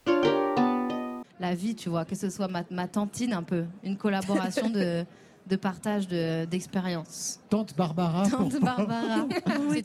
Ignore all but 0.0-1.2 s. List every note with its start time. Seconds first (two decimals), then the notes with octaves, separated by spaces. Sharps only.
0.06 D4 F4 C#5
0.23 G4 A#4 G5
0.57 B3 A5
0.90 D#5